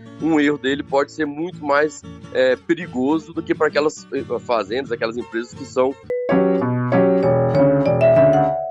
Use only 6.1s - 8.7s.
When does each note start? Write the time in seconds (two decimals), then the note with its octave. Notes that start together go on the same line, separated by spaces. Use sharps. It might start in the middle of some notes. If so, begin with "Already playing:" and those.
Already playing: B4
6.29 F#3 C#4 G4 C#5
6.61 B2
6.92 F#3 C#4 G4 C#5
7.23 E1 C#5
7.54 D2 C#3 C#5
7.86 E1 D5
8.01 E5
8.16 D2 C#3 E5
8.33 F#5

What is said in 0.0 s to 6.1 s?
Um erro dele pode ser muito mais é, perigoso do que para aquelas é, fazendas, aquelas empresas que são